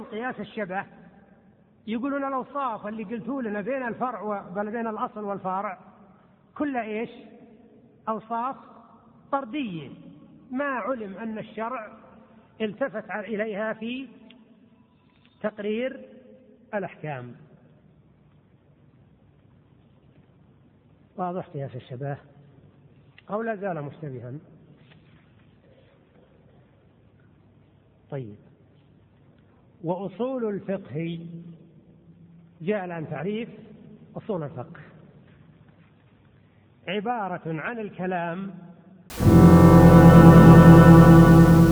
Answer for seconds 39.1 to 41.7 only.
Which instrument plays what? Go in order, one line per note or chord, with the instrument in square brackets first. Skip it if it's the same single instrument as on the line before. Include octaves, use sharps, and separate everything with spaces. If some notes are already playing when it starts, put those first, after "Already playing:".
[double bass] F1 E3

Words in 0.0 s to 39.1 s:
قياس الشبه يقولون الأوصاف اللي قلتوا لنا بين الفرع بل بين الأصل والفارع. كلها إيش؟ أوصاف طردية. ما علم أن الشرع التفت إليها في تقرير الأحكام. واضح قياس الشبه. أو لا زال مشتبها. طيب. وأصول الفقه جاء الآن تعريف أصول الفقه. عبارة عن الكلام